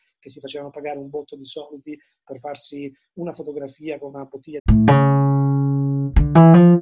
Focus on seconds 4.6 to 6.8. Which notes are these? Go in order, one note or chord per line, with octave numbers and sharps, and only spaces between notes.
A2
C#3
D3
E3
F3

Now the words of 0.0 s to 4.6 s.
che si facevano pagare un botto di soldi per farsi una fotografia con una bottiglia